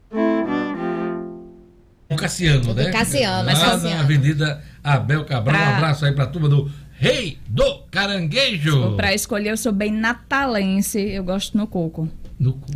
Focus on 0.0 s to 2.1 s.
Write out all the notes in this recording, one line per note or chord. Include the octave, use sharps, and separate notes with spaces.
A3 C4 E4
B2 G3 D4
F3 A3 C4 G4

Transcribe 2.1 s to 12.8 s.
do Cassiano, O do né? Cassiano, Lá mas na Cassiano. Avenida Abel Cabral. Pra- Um abraço aí pra turma do Rei do Caranguejo. Pra escolher, eu sou bem natalense. Eu gosto no coco. No coco.